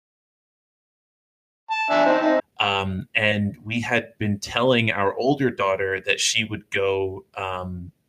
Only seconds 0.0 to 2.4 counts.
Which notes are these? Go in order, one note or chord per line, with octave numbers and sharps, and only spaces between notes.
A5
D4 E5 G#5
C4 D#4
D#4